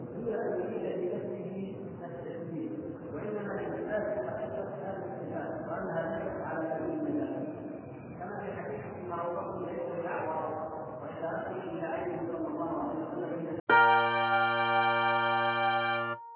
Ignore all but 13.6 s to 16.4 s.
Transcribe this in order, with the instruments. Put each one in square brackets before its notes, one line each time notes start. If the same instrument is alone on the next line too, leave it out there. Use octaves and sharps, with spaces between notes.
[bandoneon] A#2 D5 F6 [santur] A#4 [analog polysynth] G5